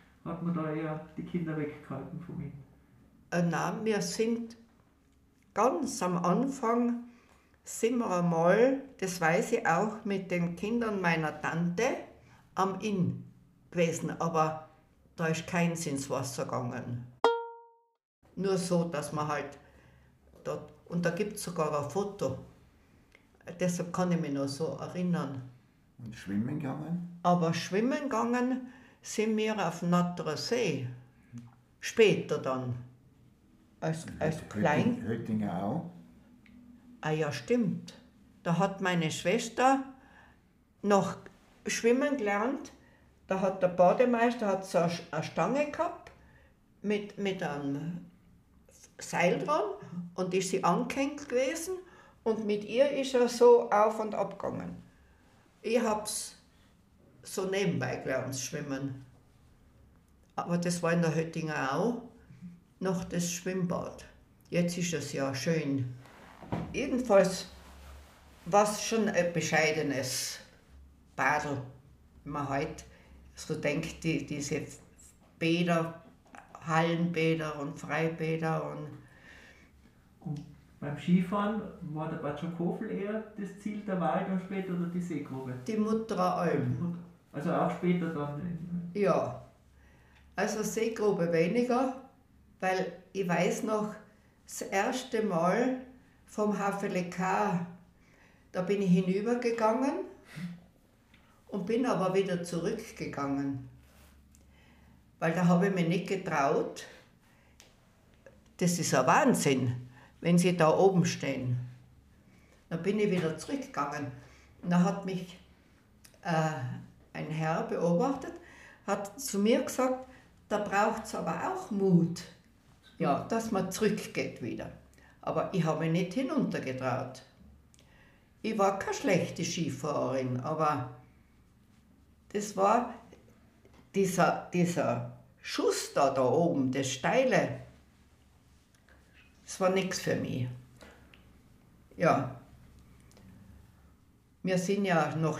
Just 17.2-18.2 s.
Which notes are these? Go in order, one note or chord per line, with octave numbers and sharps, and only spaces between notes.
A#4